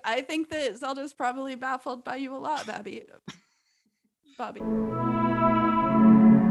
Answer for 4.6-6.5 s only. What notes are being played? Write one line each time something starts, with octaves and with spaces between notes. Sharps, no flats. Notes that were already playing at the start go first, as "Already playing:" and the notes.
Already playing: C#3 E3 A3
B2 A3 E4
C#3 F#3 A3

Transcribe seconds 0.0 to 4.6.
I think that Zelda's probably baffled by you a lot, Babby. Bobby.